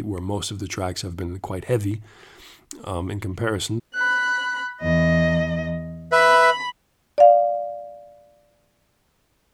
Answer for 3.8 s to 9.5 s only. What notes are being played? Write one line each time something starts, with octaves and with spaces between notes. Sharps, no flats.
B5 F#6
E2 D#5
B4 E5 B5
D5 F5